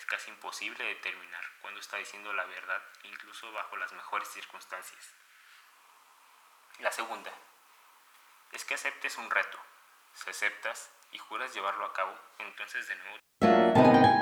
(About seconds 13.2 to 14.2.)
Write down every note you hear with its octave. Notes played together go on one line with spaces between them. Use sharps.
F#3 A#3 D4 F4 E5
C3 D#3 G#3 B3 D#4 A5
G#5
G5
G#5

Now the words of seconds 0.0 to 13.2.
casi imposible determinar cuándo está diciendo la verdad, incluso bajo las mejores circunstancias. La segunda es que aceptes un reto. Si aceptas y juras llevarlo a cabo, entonces de nuevo